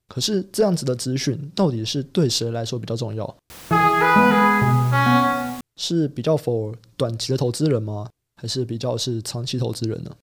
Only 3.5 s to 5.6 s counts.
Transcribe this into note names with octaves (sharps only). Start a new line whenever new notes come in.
E3 G#4
B4
G#3 B3
G#4
B2
C#4
B3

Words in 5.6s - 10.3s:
是比较 for 短期的投资人吗？还是比较是长期投资人呢？